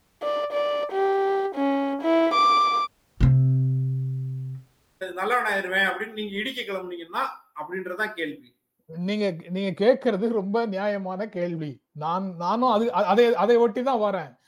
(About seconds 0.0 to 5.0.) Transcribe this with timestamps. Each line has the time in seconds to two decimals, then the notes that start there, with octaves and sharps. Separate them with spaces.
0.23 D5
0.53 D5
0.92 G4
1.56 C#4
2.03 E4
2.34 D6
3.20 C3 C4